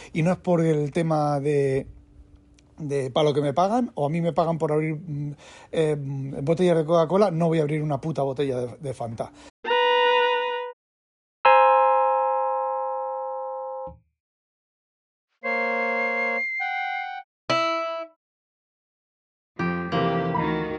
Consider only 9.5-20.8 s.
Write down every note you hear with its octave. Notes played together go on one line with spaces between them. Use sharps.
B4 A#5
C5 G#5 A#5 C6 E6
A#3 C5 C#5 C7
F#5 G5
E4
F2 F3 G4
F1 C3 E3 F3 A#3 G4
D2 D#3 F#4 A#5 B5